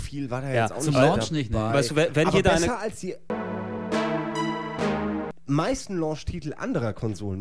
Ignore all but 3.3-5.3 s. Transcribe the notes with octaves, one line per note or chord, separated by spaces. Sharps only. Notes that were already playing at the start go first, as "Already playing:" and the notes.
Already playing: G#2 F#3 A3 B4
D#3 A3 E4
B5
D#2 D#3 G#3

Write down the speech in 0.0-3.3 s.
viel war da Ja, jetzt auch zum nicht Launch nicht, ne? Weißt du, wenn- aber besser eine- als die